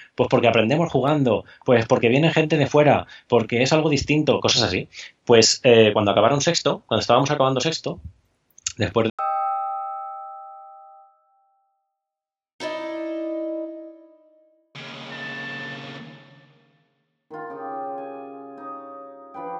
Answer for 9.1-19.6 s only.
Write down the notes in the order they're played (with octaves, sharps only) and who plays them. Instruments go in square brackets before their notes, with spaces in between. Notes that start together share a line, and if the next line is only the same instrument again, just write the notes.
[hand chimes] D#5 G5 D#6 E6
[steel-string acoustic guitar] D#4 E4 D5 D#5
[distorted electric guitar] D#2 C#3
[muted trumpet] A5
[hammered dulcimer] D#3 F4
C#3 G4
G#5
D#4 C#5
F3 D4 B4 G5